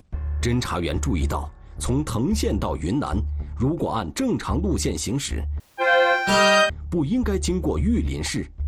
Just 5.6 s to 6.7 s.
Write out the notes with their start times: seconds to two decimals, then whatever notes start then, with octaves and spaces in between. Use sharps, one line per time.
5.80 F4 C5 G5
6.27 G3 A4 D#5 F6 G6